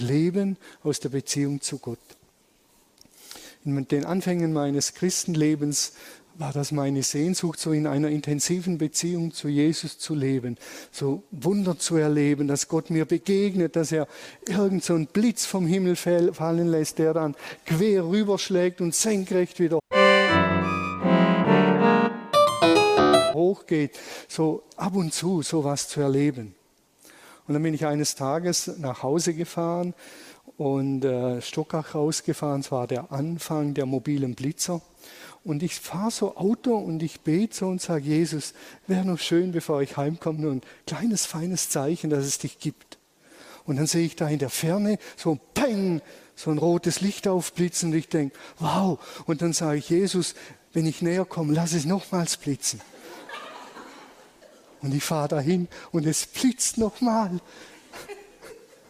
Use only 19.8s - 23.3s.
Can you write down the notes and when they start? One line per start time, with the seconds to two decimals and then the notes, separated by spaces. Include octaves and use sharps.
19.93 G3 G4 C5 D5 F#5
20.30 F#2 E3 E4
20.62 D6 D#6
21.00 F3 F#3 G#3 C4 E4
21.46 D3 F#3 G3 A3 A#4
21.77 G#3 A#3
22.34 D5
22.47 C6
22.62 E3
22.75 G#4
22.97 D2
23.13 E5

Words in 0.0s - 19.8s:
leben aus der Beziehung zu Gott. In den Anfängen meines Christenlebens war das meine Sehnsucht, so in einer intensiven Beziehung zu Jesus zu leben, so Wunder zu erleben, dass Gott mir begegnet, dass er irgend so einen Blitz vom Himmel fallen lässt, der dann quer rüberschlägt und senkrecht wieder